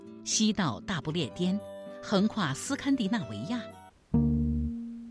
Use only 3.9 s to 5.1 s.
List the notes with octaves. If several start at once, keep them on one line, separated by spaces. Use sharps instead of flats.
D2 D3 A#3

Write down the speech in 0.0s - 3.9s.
西到大不列颠，横跨斯堪的纳维亚，